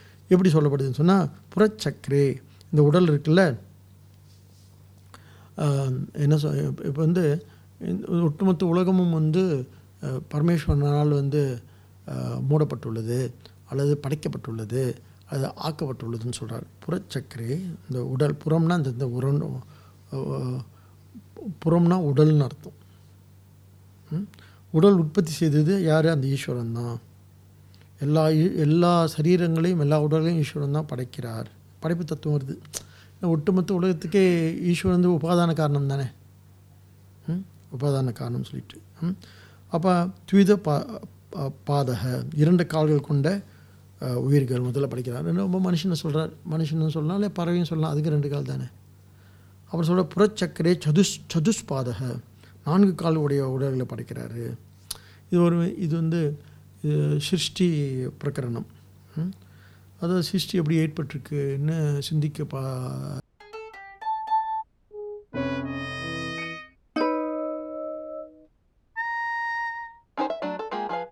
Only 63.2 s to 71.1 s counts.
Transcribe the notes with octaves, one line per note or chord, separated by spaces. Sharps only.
G#4
A4
G4
A5
A5
G#4
F1 C3 C#4 B4 C#5
D#5
E3
C#7 D#7
D#4 B4 C#5 D#5 E6
A#5
C#4 D#4 G4 C5
E5
F#3 A3 D4
A4
G#3 A#3 F4 G4 G#4
F3 G#4 B4 F5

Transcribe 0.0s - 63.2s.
எப்படி சொல்லப்படுதுன்னு சொன்னால் புறச்சக்கரே இந்த உடல் இருக்குல்ல? என்ன சொல் இப்போ வந்து ஒட்டுமொத்த உலகமும் வந்து பரமேஸ்வரனால் வந்து மூடப்பட்டுள்ளது அல்லது படைக்கப்பட்டுள்ளது அது ஆக்கப்பட்டுள்ளதுன்னு சொல்கிறார் புறச்சக்கரே இந்த உடல் புறம்னா இந்த இந்த உரம் புறம்னா உடல்னு அர்த்தம். உடல் உற்பத்தி செய்தது யார்? அந்த ஈஸ்வரன் தான். எல்லா ஈ- எல்லா சரீரங்களையும் எல்லா உடலையும் ஈஸ்வரன் தான் படைக்கிறார். படைப்பு தத்துவம் வருது. ஒட்டுமொத்த உலகத்துக்கே ஈஸ்வரன் வந்து உபாதான காரணம் தானே? உபாதான காரணம் சொல்லிட்டு. அப்போ துவித பா- பாதக இரண்டு கால்கள் கொண்ட உயிர்கள் முதல்ல படிக்கிறார். ரொம்ப மனுஷனை சொல்கிறார் மனுஷன்னு சொல்லலாம் இல்லை பறவையும் சொல்லலாம். அதுக்கு ரெண்டு கால் தானே. அவர் சொல்கிற புறச்சக்கரே சதுஷ் சதுஷ்பாதக. நான்கு கால் உடைய உடல்களை படைக்கிறாரு. இது ஒரு இது வந்து இது சிருஷ்டி பிரகரணம். ம்? அதாவது சிருஷ்டி எப்படி ஏற்பட்டிருக்குன்னு சிந்திக்க பா